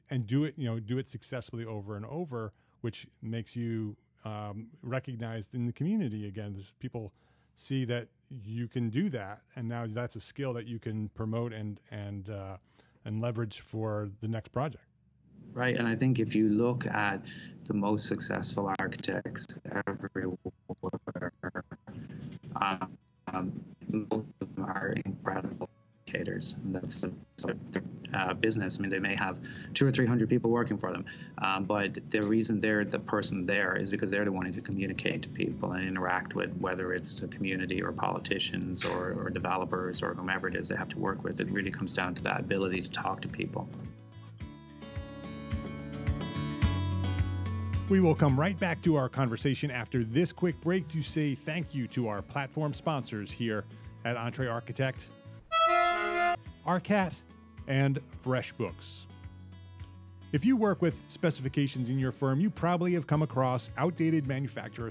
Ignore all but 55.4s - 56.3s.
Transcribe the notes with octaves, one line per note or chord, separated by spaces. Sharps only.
E5
F4
G#3
F4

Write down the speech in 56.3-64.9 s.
Arcat and FreshBooks. If you work with specifications in your firm, you probably have come across outdated manufacturer